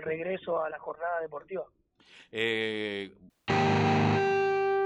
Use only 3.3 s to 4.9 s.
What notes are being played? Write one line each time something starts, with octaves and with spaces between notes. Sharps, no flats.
G#2 D#3 A#3 G4